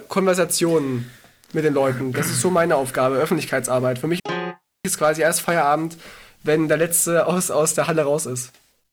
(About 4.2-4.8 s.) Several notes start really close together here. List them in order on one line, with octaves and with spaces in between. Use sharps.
G#4 F3 F#3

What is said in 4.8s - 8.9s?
ist quasi erst Feierabend, wenn der Letzte aus, aus der Halle raus ist.